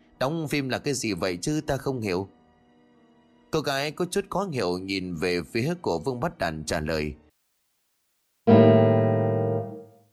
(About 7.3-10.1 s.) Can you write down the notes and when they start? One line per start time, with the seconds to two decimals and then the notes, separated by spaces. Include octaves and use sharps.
8.47 A2 D#3 G3 A3 A#3